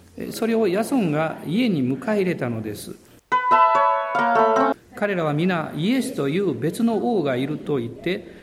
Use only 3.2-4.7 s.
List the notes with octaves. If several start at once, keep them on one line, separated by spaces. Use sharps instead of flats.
B4
B4 E5 A5
C#5
A#3 F5
A3 B5
C4 C#4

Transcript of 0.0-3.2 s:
それをヤソンが家に迎え入れたのです。